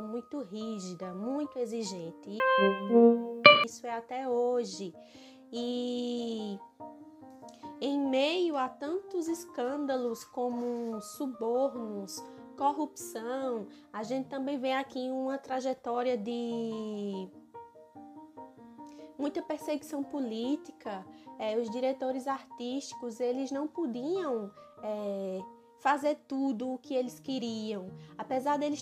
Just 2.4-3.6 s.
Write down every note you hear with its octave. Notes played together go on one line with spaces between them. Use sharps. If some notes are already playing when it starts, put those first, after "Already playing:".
Already playing: C5
G3
A#3
D5